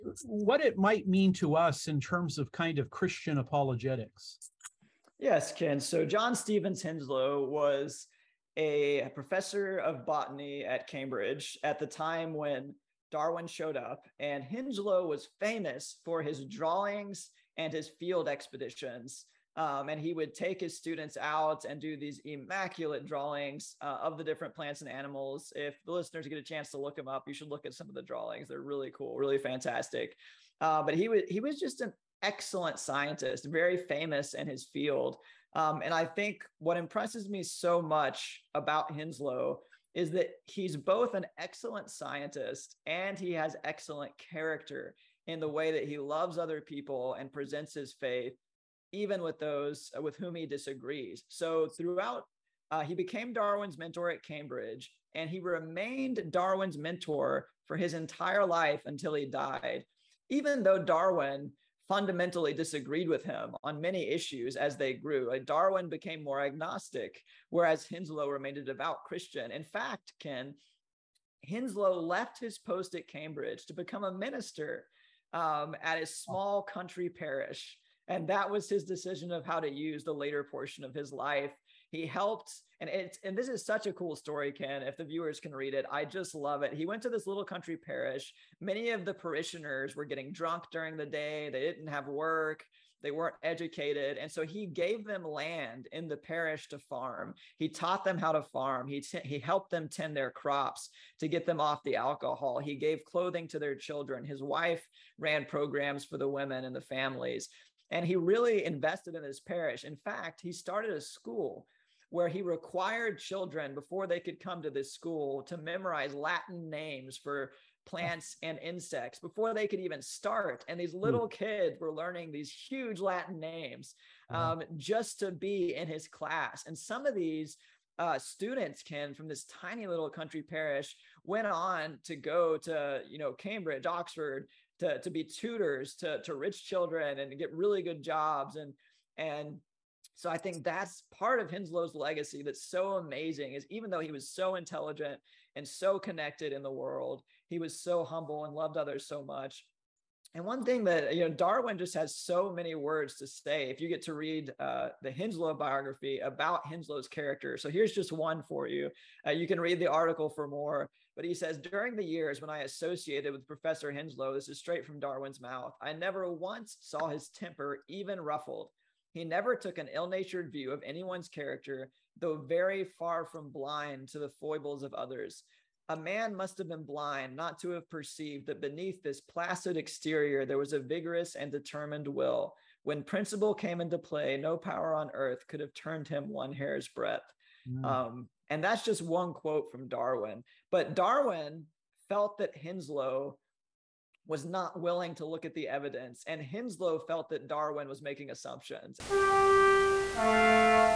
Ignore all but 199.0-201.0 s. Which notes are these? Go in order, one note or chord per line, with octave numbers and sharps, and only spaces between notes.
G4
A3 F5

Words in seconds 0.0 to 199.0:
what it might mean to us in terms of kind of Christian apologetics. Yes, Ken. So John Stevens Henslow was a professor of botany at Cambridge at the time when Darwin showed up, and Henslow was famous for his drawings and his field expeditions. Um, and he would take his students out and do these immaculate drawings uh, of the different plants and animals. If the listeners get a chance to look them up, you should look at some of the drawings. They're really cool, really fantastic. Uh, but he was he was just an excellent scientist, very famous in his field. Um, and I think what impresses me so much about Henslow is that he's both an excellent scientist and he has excellent character in the way that he loves other people and presents his faith even with those uh, with whom he disagrees. So throughout, uh, he became Darwin's mentor at Cambridge, and he remained Darwin's mentor for his entire life until he died. Even though Darwin fundamentally disagreed with him on many issues as they grew. Like Darwin became more agnostic, whereas Henslow remained a devout Christian. In fact, Ken, Henslow left his post at Cambridge to become a minister um, at a small country parish and that was his decision of how to use the later portion of his life. He helped and it's and this is such a cool story ken if the viewers can read it. I just love it. He went to this little country parish. Many of the parishioners were getting drunk during the day. They didn't have work. They weren't educated. And so he gave them land in the parish to farm. He taught them how to farm. He, t- he helped them tend their crops to get them off the alcohol. He gave clothing to their children. His wife ran programs for the women and the families and he really invested in his parish. In fact, he started a school where he required children before they could come to this school to memorize Latin names for plants and insects before they could even start. And these hmm. little kids were learning these huge Latin names uh-huh. um, just to be in his class. And some of these uh, students can from this tiny little country parish went on to go to you know cambridge oxford to, to be tutors to, to rich children and get really good jobs and and so I think that's part of Henslow's legacy that's so amazing is even though he was so intelligent and so connected in the world, he was so humble and loved others so much. And one thing that, you know, Darwin just has so many words to say if you get to read uh, the Henslow biography about Henslow's character. So here's just one for you. Uh, you can read the article for more. But he says, during the years when I associated with Professor Henslow, this is straight from Darwin's mouth, I never once saw his temper even ruffled. He never took an ill natured view of anyone's character, though very far from blind to the foibles of others. A man must have been blind not to have perceived that beneath this placid exterior there was a vigorous and determined will. When principle came into play, no power on earth could have turned him one hair's breadth. Mm. Um, and that's just one quote from Darwin. But Darwin felt that Henslow was not willing to look at the evidence. And Henslow felt that Darwin was making assumptions.